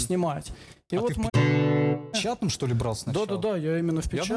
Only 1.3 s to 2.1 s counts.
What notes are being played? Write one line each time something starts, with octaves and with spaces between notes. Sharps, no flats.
B2 D3